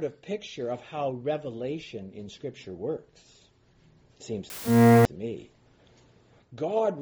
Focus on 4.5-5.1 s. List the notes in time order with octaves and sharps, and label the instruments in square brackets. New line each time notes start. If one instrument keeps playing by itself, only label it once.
[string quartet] A#2 A#3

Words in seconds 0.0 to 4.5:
of picture of how revelation in Scripture works, seems